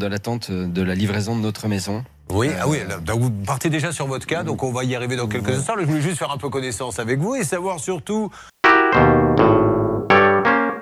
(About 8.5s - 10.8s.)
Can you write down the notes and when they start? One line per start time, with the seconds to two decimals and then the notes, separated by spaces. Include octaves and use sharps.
8.64 E4 F#4 G4 A#4
8.92 D#2 B2 C5
9.38 G#1 A2
10.10 G2 G3 A4 C#5 G5
10.45 A#3 C#4 C5